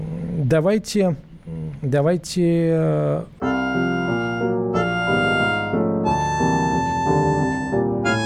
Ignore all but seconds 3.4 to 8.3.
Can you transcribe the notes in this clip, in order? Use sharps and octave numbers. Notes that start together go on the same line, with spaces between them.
C2 A4 F5
C3 F3
A#2
F#3 A#3
A#1 A4 F5
G#2 D#3 G3 B3
G#2
F3 A3 C#4
D2 A5
C3 E3 G3 A#3
F1
D#2 D3 G3
C2
A#2 G3
A2 F5 G#5